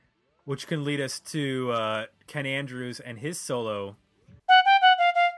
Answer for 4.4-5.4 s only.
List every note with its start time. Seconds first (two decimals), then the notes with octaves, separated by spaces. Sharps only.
4.48 F#5
4.65 G5
4.81 F#5
4.98 F5
5.15 F5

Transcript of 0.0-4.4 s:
Which can lead us to uh, Ken Andrews and his solo